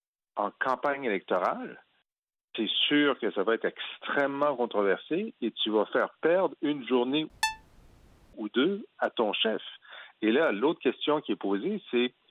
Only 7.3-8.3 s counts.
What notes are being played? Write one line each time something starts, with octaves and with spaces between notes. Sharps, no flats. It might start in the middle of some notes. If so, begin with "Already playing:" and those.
A5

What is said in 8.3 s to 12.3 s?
ou deux à ton chef. Et là, l'autre question qui est posée, c'est